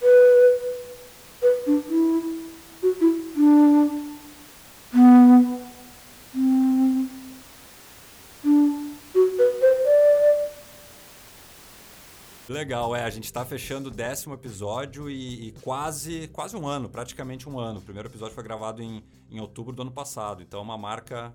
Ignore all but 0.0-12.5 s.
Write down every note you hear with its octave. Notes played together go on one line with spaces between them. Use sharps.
B4
B4
D4
E4
F#4
E4
D4
B3
C4
D4
F#4
B4
C5
D5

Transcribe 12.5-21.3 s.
legal, é. A gente tá fechando o décimo episódio e, e, quase, quase um ano, praticamente um ano. O primeiro episódio foi gravado em, em outubro do ano passado, então é uma marca